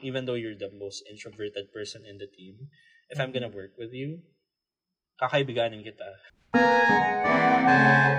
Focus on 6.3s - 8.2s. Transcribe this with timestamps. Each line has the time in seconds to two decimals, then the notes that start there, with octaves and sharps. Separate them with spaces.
6.54 A#3 B4 G#5 A#5
6.89 G#3 F#5
7.24 E3 A#3 C4 D5
7.67 C#3 A3 C5 G#5 A5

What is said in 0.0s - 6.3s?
even though you're the most introverted person in the team, if mm-hmm. I'm gonna work with you, kakaibiganin kita